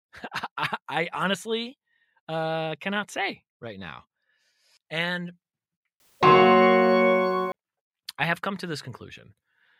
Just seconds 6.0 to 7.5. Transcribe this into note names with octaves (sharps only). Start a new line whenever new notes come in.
F#3 A#3 C#5 C6 C#6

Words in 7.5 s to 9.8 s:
I have come to this conclusion.